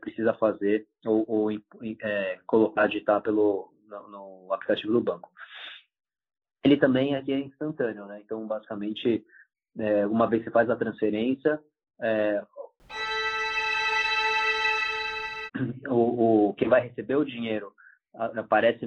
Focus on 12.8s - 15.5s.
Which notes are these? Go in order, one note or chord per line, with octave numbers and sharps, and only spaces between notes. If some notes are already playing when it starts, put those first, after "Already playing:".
A4 E6 G6 B6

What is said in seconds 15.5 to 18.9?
o, o, quem vai receber o dinheiro aparece